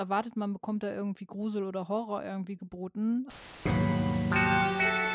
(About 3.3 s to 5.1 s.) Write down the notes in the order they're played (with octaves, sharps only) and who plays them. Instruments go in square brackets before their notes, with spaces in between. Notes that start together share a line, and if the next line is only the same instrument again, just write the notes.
[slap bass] D#2 G#2 B2 [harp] F#3 [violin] B5
[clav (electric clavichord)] F3 F#4 [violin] G4
[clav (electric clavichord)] F#4 [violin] A4 E5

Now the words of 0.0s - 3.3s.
erwartet, man bekommt da irgendwie Grusel oder Horror irgendwie geboten